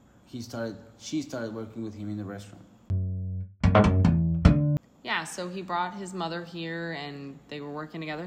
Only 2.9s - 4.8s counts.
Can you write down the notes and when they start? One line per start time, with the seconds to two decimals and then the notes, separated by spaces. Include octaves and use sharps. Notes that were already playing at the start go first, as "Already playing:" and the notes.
Already playing: F#2
3.64 F#2
3.75 G#2
3.84 F#2
4.05 E2
4.45 D3